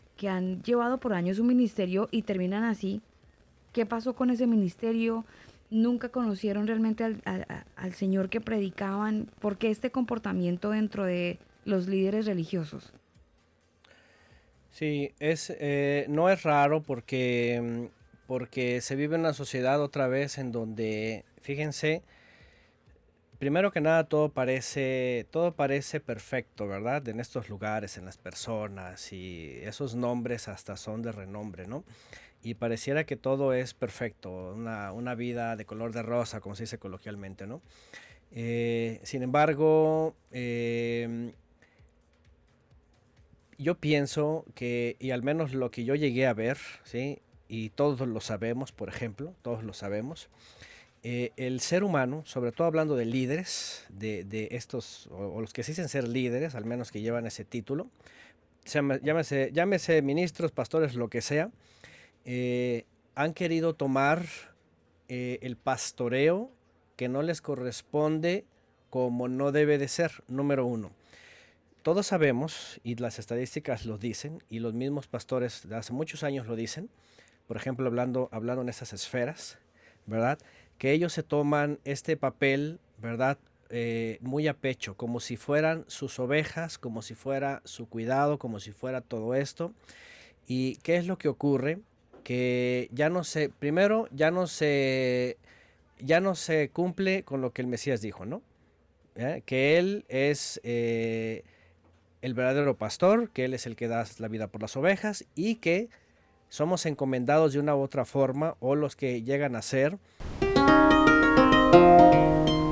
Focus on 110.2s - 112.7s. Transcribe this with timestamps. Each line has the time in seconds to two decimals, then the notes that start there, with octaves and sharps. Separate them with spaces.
110.42 G4
110.56 C#4
110.68 D#4
110.90 D#5
111.07 A#4
111.23 C#5
111.37 C4
111.52 D#5
111.73 F3
111.99 D#4
112.12 D#3
112.47 C6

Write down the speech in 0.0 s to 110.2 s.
que han llevado por años un ministerio y terminan así, ¿qué pasó con ese ministerio? Nunca conocieron realmente al, Señor que predicaban. ¿Por qué este comportamiento dentro de los líderes religiosos? Sí, es, eh, no es raro porque mm, porque se vive una sociedad otra vez en donde, fíjense, primero que nada todo parece, todo parece perfecto, ¿verdad? En estos lugares, en las personas y esos nombres hasta son de renombre, ¿no? Y pareciera que todo es perfecto, una, vida de color de rosa, como se dice coloquialmente, ¿no? Eh, sin embargo, eh, yo pienso que, y al menos lo que yo llegué a ver, ¿sí? y todos lo sabemos, por ejemplo, todos lo sabemos, eh, el ser humano, sobre todo hablando de líderes, de, estos, o, los que se dicen ser líderes, al menos que llevan ese título, llámese, ministros, pastores, lo que sea, eh, han querido tomar eh, el pastoreo que no les corresponde como no debe de ser, número uno. Todos sabemos, y las estadísticas lo dicen, y los mismos pastores de hace muchos años lo dicen, por ejemplo, hablando, hablando en esas esferas, ¿verdad? Que ellos se toman este papel, ¿verdad? Eh, muy a pecho, como si fueran sus ovejas, como si fuera su cuidado, como si fuera todo esto. ¿Y qué es lo que ocurre? Que ya no se, primero, ya no se, ya no se cumple con lo que el Mesías dijo, ¿no? ¿Eh? Que Él es eh, el verdadero pastor, que Él es el que da la vida por las ovejas y que somos encomendados de una u otra forma o los que llegan a ser